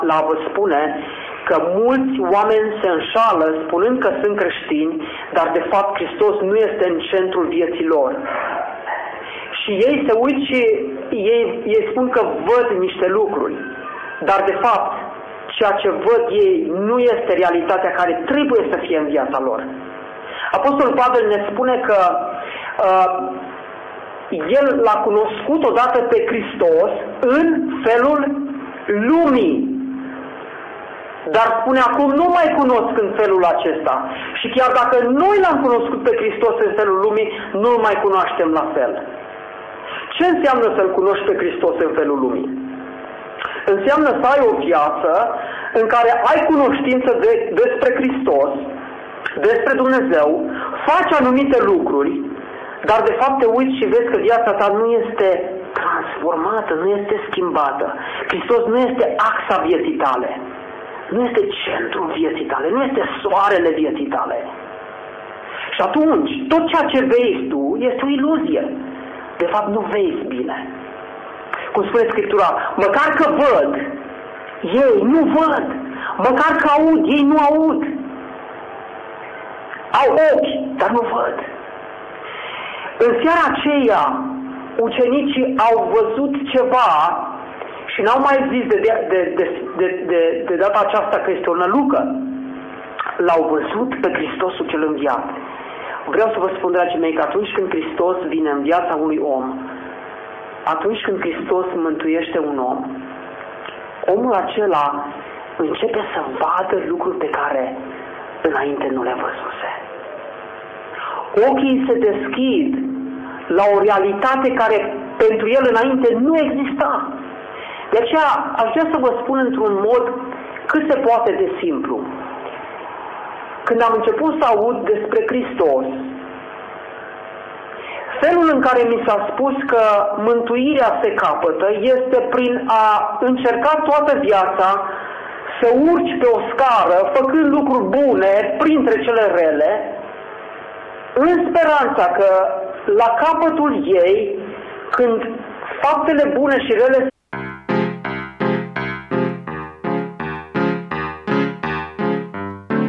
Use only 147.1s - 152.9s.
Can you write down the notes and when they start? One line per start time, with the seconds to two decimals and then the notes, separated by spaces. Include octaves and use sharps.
147.33 C2
147.69 C3 F3 G#3
148.05 C2
148.40 C3 F3 G#3
148.76 C2
149.11 C3 F3 G#3
149.47 D#2
149.84 C#3 F3 G#3
150.20 D#2
150.55 C#3 F3 G#3
150.91 D#2
151.27 C#3 F3 G#3
151.63 D#2
151.99 C#3 F3 G#3
152.34 G2
152.70 D3 F#3 A3 C4